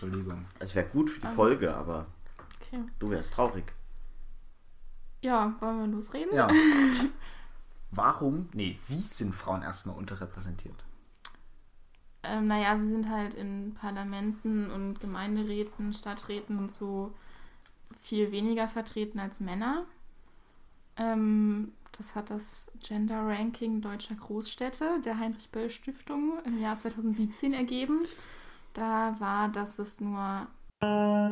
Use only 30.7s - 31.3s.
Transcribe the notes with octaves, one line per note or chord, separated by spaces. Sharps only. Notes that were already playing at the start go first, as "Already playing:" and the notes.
G#3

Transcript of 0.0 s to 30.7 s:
Entschuldigung. Es wäre gut für die Also- Folge, aber Okay. du wärst traurig. Ja, wollen wir losreden? Ja. Warum? Nee, wie sind Frauen erstmal unterrepräsentiert? Ähm, naja, sie sind halt in Parlamenten und Gemeinderäten, Stadträten und so viel weniger vertreten als Männer. Ähm, das hat das Gender Ranking deutscher Großstädte der Heinrich-Böll-Stiftung im Jahr 2017 ergeben. Da war, dass es nur